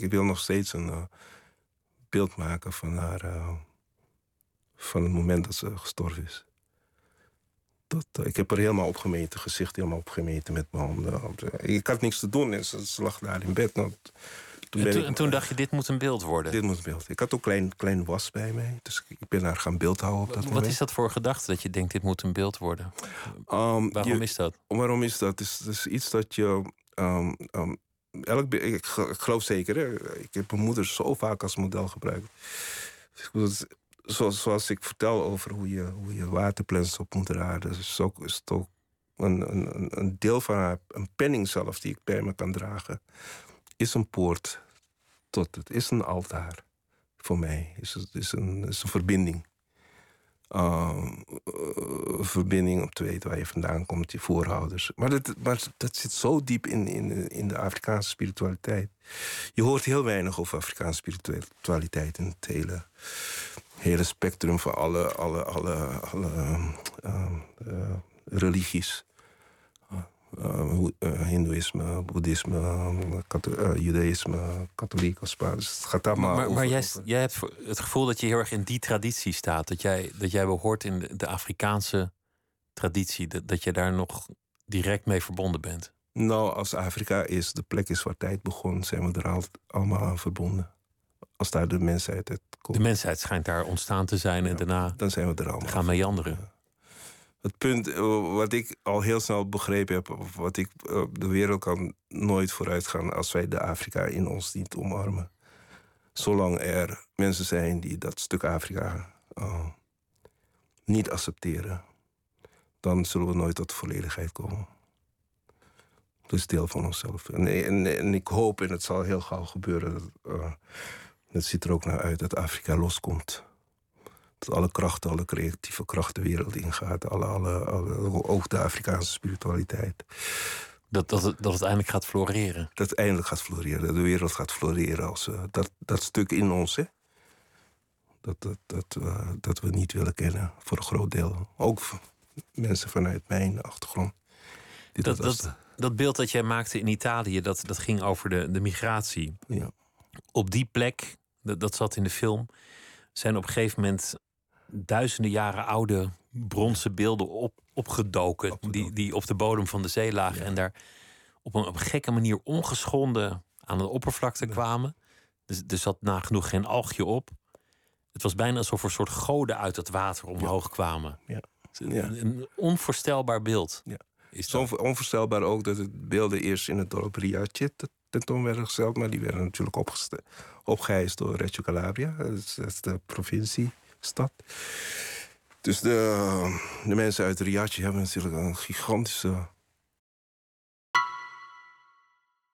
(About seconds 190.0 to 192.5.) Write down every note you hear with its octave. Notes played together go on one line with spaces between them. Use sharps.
B5 C#6 E6 F6 B6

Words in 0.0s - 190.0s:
Ik wil nog steeds een uh, beeld maken van haar. van het moment dat ze gestorven is. Dat, ik heb er helemaal opgemeten, gezicht helemaal opgemeten met mijn handen. Ik had niks te doen en ze, ze lag daar in bed. Nou, toen en, toen, en toen dacht je, dit moet een beeld worden? Dit moet een beeld. Ik had ook klein, klein was bij mij. Dus ik ben daar gaan beeld houden op dat Wat moment. is dat voor gedachte dat je denkt, dit moet een beeld worden? Um, waarom je, is dat? Waarom is dat? Het is, het is iets dat je... Um, um, elk, ik, ik, geloof zeker, hè? ik heb mijn moeder zo vaak als model gebruikt. Zoals, zoals ik vertel over hoe je, hoe je water plenst op moeder aarde... is, ook, is het ook een, een, een deel van haar, een penning zelf... die ik bij me kan dragen is een poort tot het, is een altaar voor mij. Is, is, een, is een verbinding. Uh, verbinding om te weten waar je vandaan komt, je voorouders. Maar dat, dat zit zo diep in, in, in de Afrikaanse spiritualiteit. Je hoort heel weinig over Afrikaanse spiritualiteit in het hele, hele spectrum van alle, alle, alle, alle uh, uh, religies. Uh, Hindoeïsme, Boeddhisme, uh, Judaïsme, katholiek als Dus het gaat allemaal. Maar, maar jij, jij hebt het gevoel dat je heel erg in die traditie staat. Dat jij, dat jij behoort in de, Afrikaanse traditie. Dat, dat je daar nog direct mee verbonden bent. Nou, als Afrika is de plek is waar tijd begon, zijn we er al, allemaal aan verbonden. Als daar de mensheid uit komt. De mensheid schijnt daar ontstaan te zijn en daarna dan zijn we er allemaal. gaan meanderen het punt wat ik al heel snel begrepen heb, wat ik, de wereld kan nooit vooruit gaan als wij de Afrika in ons niet omarmen. Zolang er mensen zijn die dat stuk Afrika uh, niet accepteren, dan zullen we nooit tot volledigheid komen. Dat is deel van onszelf. En, en, ik hoop, en het zal heel gauw gebeuren, dat, het ziet er ook naar uit dat Afrika loskomt dat alle krachten, alle creatieve krachten de wereld ingaat. Alle, alle, alle, ook de Afrikaanse spiritualiteit. Dat, dat, het, dat het eindelijk gaat floreren. Dat het eindelijk gaat floreren. Dat de wereld gaat floreren. Als, uh, dat, dat stuk in ons, hè. Dat, dat, dat, uh, dat we niet willen kennen, voor een groot deel. Ook mensen vanuit mijn achtergrond. Dat, dat, dat, dat, beeld dat jij maakte in Italië, dat, dat ging over de, de migratie. Ja. Op die plek, dat, dat zat in de film, zijn op een gegeven moment duizenden jaren oude bronzen beelden op, opgedoken. Die, die op de bodem van de zee lagen. En daar op een, op een gekke manier ongeschonden aan de oppervlakte kwamen. Dus er zat nagenoeg geen algje op. Het was bijna alsof er een soort goden uit het water omhoog kwamen. Ja. Een, een onvoorstelbaar beeld. Ja. Is Zo onvoorstelbaar ook dat het beelden eerst in het dorp Riace tentoon werden gesteld. Maar die werden natuurlijk opgeheist door Reggio Calabria. Dat is, dat is de provincie stad. Dus de, de mensen uit Riace hebben natuurlijk een gigantische